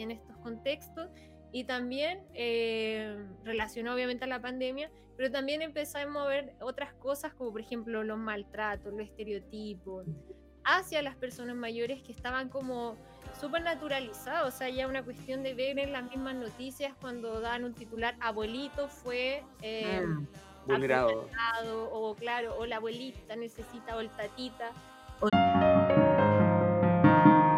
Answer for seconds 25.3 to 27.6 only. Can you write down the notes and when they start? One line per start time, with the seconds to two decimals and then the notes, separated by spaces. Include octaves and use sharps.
25.33 F#2 F5
25.54 F#2
25.61 D#5
25.75 F#2
25.90 C#5
25.97 D#3
26.18 G#2 C5
26.40 F3
26.61 F3
26.83 F3
27.04 D#3
27.25 D#3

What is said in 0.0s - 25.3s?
en estos contextos. Y también eh, relacionado obviamente a la pandemia, pero también empezamos a ver otras cosas como por ejemplo los maltratos, los estereotipos hacia las personas mayores que estaban como súper naturalizados, o sea, ya una cuestión de ver en las mismas noticias cuando dan un titular, abuelito fue eh, Vulnerado. apuñalado", o claro, o la abuelita necesita, o el tatita, O